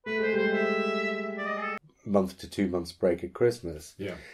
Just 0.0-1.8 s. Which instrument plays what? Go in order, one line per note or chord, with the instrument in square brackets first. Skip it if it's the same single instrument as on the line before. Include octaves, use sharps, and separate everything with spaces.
[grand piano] A3 [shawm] B4
[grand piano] G#3 [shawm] C5
[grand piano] G3 [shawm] C5
[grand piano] G#3
[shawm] E5
D5
D#5
G#4
A4